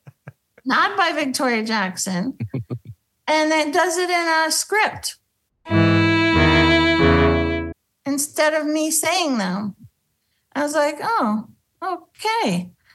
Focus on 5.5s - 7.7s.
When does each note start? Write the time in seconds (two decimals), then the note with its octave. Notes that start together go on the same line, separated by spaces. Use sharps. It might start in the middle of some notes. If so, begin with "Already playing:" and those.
5.69 G#2 E3 E4
6.34 E2 D#3
7.00 E2 C#3 E3